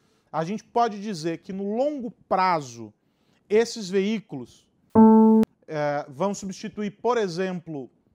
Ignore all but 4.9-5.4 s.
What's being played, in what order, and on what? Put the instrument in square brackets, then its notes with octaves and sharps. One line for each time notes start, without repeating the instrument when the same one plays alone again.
[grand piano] A3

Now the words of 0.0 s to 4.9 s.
a gente pode dizer que no longo prazo esses veículos